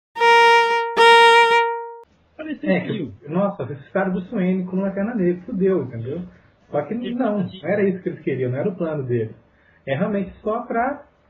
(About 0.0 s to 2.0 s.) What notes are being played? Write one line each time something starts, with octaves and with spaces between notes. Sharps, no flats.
A#4
A#4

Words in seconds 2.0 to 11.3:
Apareceu É, que, nossa, esse cara do Suene com Lanterna Negra, fudeu, entendeu? Só que não, não era isso que eles queriam, não era o plano deles. É realmente só pra